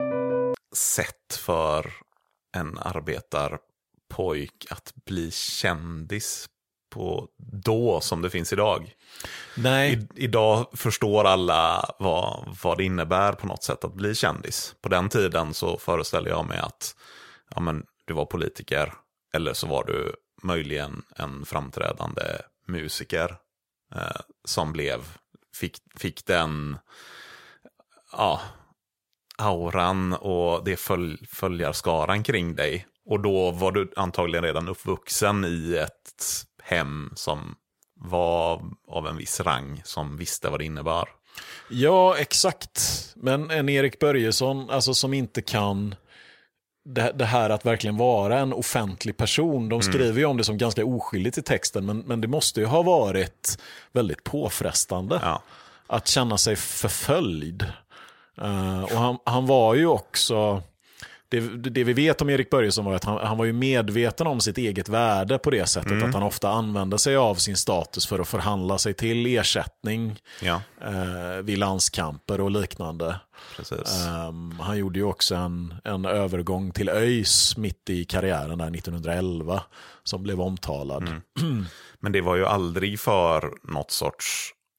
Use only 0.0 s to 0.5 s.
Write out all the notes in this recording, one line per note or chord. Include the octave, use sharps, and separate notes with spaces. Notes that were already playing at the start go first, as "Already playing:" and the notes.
Already playing: C3 D5
C3 B4
B4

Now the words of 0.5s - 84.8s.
sätt för en arbetarpojk att bli kändis på då som det finns idag. Nej. I, idag förstår alla vad, vad det innebär på något sätt att bli kändis. På den tiden så föreställer jag mig att ja, men, du var politiker eller så var du möjligen en framträdande musiker eh, som blev, fick, fick den ja, auran och det följ, följarskaran kring dig. Och då var du antagligen redan uppvuxen i ett hem som var av en viss rang som visste vad det innebar. Ja, exakt. Men en Erik Börjesson, alltså som inte kan det, det, här att verkligen vara en offentlig person. De mm. skriver mm. ju om det som ganska oskyldigt i texten, men, men det måste ju ha varit väldigt påfrestande. Ja. Att känna sig förföljd. Uh, och han, han var ju också, det, det, vi vet om Erik Börjesson var att han, han, var ju medveten om sitt eget värde på det sättet mm. att han ofta använde sig av sin status för att förhandla sig till ersättning ja. uh, vid landskamper och liknande. Um, han gjorde ju också en, en övergång till ÖIS mitt i karriären där 1911 som blev omtalad. Mm. Men det var ju aldrig för något sorts